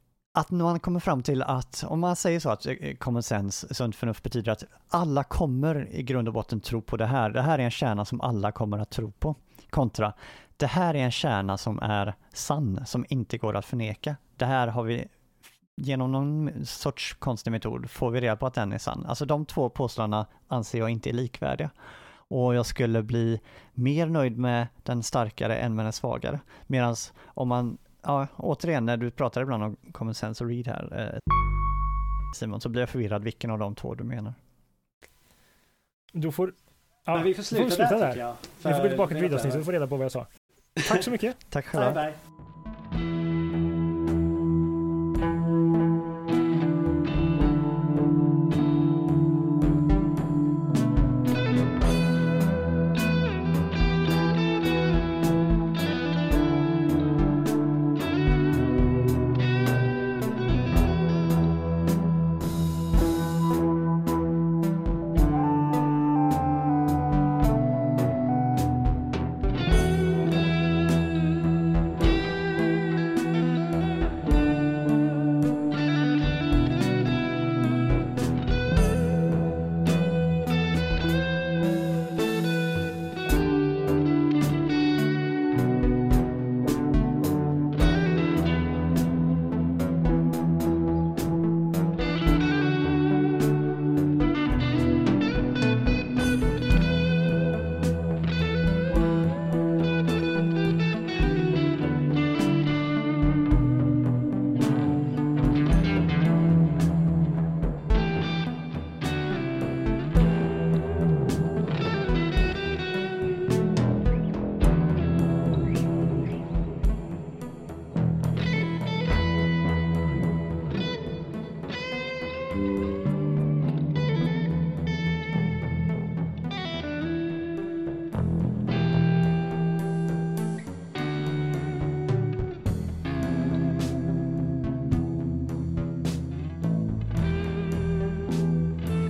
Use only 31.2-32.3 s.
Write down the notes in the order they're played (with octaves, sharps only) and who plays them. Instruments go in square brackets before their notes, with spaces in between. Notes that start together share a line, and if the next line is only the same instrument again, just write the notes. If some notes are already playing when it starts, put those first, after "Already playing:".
[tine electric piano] G1 C#6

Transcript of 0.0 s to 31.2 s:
att man kommer fram till att, om man säger så att eh, common sense, sunt förnuft betyder att alla kommer i grund och botten tro på det här. Det här är en kärna som alla kommer att tro på. Kontra, det här är en kärna som är sann, som inte går att förneka. Det här har vi, genom någon sorts konstig metod, får vi reda på att den är sann. Alltså de två påståendena anser jag inte är likvärdiga. Och jag skulle bli mer nöjd med den starkare än med den svagare. Medan om man Ja, återigen, när du pratar ibland om common sense och read här, eh,